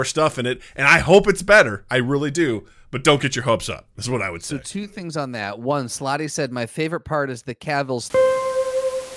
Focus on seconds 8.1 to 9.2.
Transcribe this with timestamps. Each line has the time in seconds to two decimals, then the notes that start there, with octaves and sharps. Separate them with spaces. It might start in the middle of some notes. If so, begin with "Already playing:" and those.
8.14 C5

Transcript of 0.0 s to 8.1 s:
stuff in it. And I hope it's better. I really do. But don't get your hopes up. Is what I would say. So two things on that. One, Slotty said my favorite part is the Cavill's